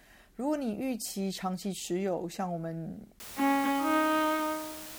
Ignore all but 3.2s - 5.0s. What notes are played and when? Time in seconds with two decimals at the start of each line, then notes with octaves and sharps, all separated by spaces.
3.38 C#4
3.82 D#4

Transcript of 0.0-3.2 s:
如果你预期长期持有，像我们